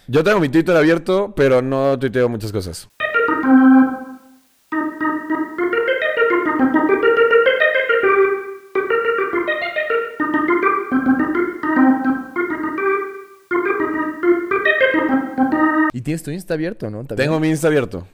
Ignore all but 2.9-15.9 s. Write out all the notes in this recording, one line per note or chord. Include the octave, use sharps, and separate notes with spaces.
D#5
A#4
D#4
C4
D#4
D#4
D#4
F4
A#4
C5
D#5
A#4
F4
D#4
C4
D#4
G4
A#4
A#4
A#4
C5
D#5
C5
A#4
G4
G4
A#4
A#4
G4
F4
D#5
F5
D#5
A#4
D#4
D#4
F4
G4
C4
C4
D#4
F4
D#4
C4
C4
F4
D#4
D#4
G4
F4
G4
D#4
D#4
F4
G4
D#5
C5
D#4
C4
C4
D#4